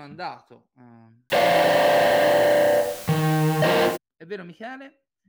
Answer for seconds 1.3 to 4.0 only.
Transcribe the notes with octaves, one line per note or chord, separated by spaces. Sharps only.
B4 C5 D5 F5 F#5
D#3
F4 A#4 C5 D#5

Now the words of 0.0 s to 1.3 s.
andato, uh,